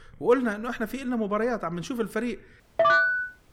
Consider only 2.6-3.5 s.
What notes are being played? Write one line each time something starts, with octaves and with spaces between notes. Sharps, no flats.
E5
D6
F#6